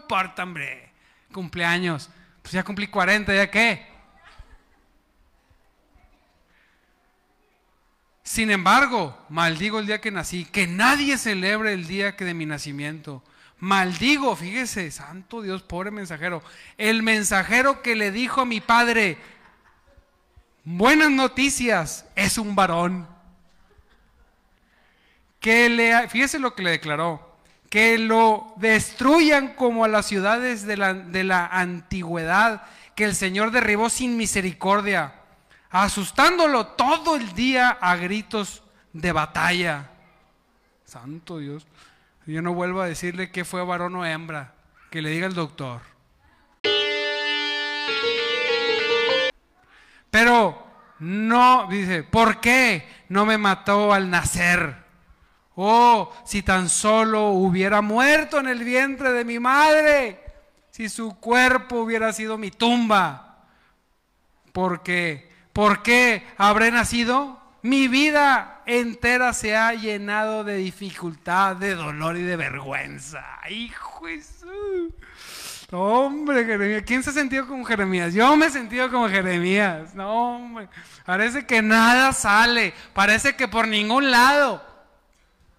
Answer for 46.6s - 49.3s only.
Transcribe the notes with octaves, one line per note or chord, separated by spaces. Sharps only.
D4 G#4
C#4 A4
A#4
D4
B4
C#4 A#4
A4
D4
A#4
D4 C5